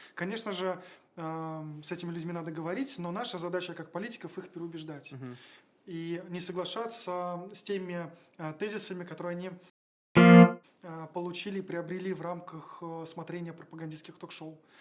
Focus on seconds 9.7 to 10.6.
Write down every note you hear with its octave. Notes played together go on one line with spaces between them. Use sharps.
F3 A#3 F4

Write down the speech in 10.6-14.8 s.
э, получили и приобрели в рамках э, смотрения пропагандистских ток-шоу.